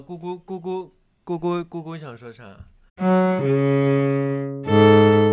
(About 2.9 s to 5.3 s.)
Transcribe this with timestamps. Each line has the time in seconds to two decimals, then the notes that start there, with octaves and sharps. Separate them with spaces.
3.01 F#3
3.45 C#3
4.67 G#2 A4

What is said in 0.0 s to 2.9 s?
姑姑姑姑姑姑姑姑想说啥？